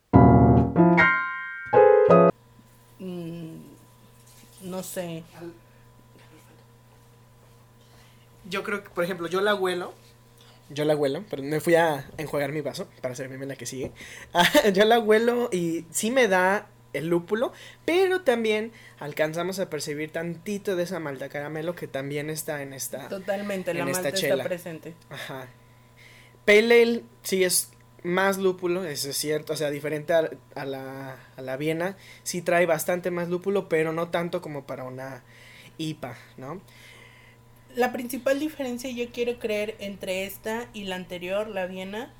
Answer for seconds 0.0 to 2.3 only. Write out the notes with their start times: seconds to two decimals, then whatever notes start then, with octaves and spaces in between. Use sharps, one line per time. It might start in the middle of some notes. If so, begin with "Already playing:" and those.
0.13 D#1 C2 A#2 F#3 F5 B5
0.76 F3 E4
0.98 C6 F6 G6 A#6 C7 C#7
1.73 G#4 A4 B4 C5 G#5
2.09 F3 G#4 B4 C#5 E5 D#6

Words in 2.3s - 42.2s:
mm, no sé. Yo creo que, por ejemplo, yo la huelo. Yo la huelo, pero me fui a enjuagar mi vaso para servirme la que sigue. yo la huelo y sí me da el lúpulo, pero también alcanzamos a percibir tantito de esa malta caramelo que también está en esta. Totalmente, la en esta malta está chela. presente. Ajá. Pale Ale sí es más lúpulo, eso es cierto, o sea, diferente a, a la, a la Viena, sí trae bastante más lúpulo, pero no tanto como para una IPA, ¿no? La principal diferencia yo quiero creer entre esta y la anterior, la Viena,